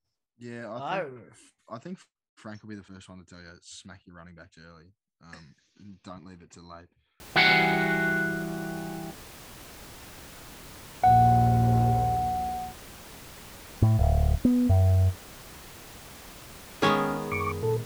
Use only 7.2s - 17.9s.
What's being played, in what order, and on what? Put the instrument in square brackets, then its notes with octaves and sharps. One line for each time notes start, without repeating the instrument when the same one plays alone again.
[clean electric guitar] E3 G3 F#4 G#4 F#5
[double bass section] A#1 D#2 [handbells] F#5
[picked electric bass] A2
D1
B3
F#2
[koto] D#3 G#3 B3 [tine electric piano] C#4 F6 [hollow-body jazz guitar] G#4 C#5
[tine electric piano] F#2 [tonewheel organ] C#6 D6
[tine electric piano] A#2 [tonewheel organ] A4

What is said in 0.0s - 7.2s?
Yeah, I I, think, I think Frank will be the first one to tell you smack your running backs early. Um, don't leave it too late.